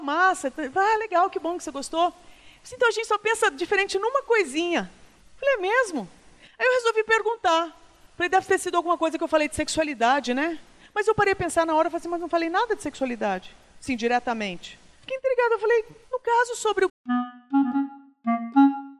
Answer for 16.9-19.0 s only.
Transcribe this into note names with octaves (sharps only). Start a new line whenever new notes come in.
B3
C#4
B3
C#4
A#3
C#4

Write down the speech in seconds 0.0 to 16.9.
massa. Ah, legal, que bom que você gostou. Então a gente só pensa diferente numa coisinha. Falei, é mesmo? Aí eu resolvi perguntar. Falei, deve ter sido alguma coisa que eu falei de sexualidade, né? Mas eu parei a pensar na hora e falei assim, mas não falei nada de sexualidade. Sim, diretamente. Fiquei intrigada. Eu falei, no caso, sobre o